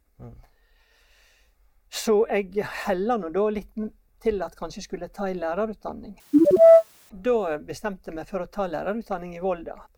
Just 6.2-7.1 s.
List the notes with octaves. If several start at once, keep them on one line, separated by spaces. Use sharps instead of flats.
D4
E4
D5
F#4
E5